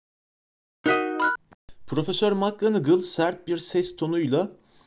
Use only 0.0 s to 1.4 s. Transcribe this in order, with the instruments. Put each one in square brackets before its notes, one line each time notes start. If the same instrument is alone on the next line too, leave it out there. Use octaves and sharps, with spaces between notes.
[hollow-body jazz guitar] D#4 F#4 D#5 [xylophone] A#4 F#6 B6
[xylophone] B5 F6 F#6